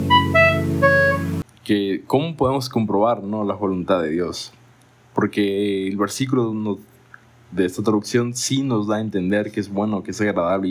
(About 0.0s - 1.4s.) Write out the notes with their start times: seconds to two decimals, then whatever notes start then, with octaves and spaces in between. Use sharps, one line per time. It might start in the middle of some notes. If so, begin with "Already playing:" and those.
Already playing: F#2 C#3 E3 A3
0.10 B5
0.35 E5
0.82 C#5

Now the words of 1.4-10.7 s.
que cómo podemos comprobar ¿no? la voluntad de Dios. Porque el versículo de esta traducción sí nos da a entender que es bueno, que es agradable y